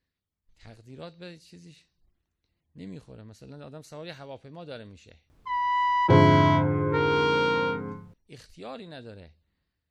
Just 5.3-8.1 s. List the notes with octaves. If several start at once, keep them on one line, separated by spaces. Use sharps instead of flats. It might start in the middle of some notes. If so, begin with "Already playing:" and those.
B5
F2 G#2 D3 E4
A#4